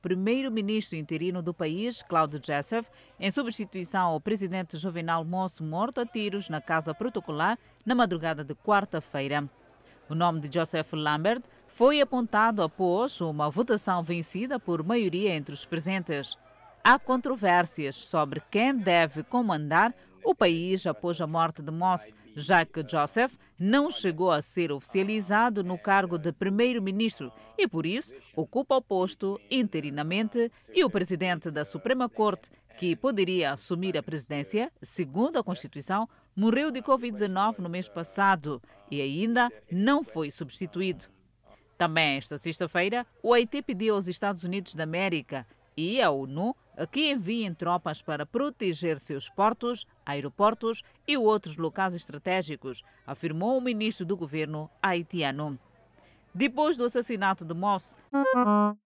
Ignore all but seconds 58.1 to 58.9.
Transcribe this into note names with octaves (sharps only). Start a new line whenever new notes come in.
C#4
C5
B3
G#3